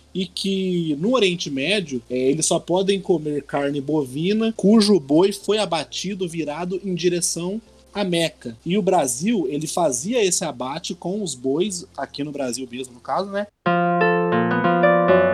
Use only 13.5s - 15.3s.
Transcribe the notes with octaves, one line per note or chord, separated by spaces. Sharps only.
F3
A4
A#2
B3
F3
D5
F#2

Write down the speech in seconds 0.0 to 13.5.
e que no Oriente Médio é, eles só podem comer carne bovina cujo boi foi abatido, virado em direção a Meca. E o Brasil, ele fazia esse abate com os bois, aqui no Brasil mesmo, no caso, né?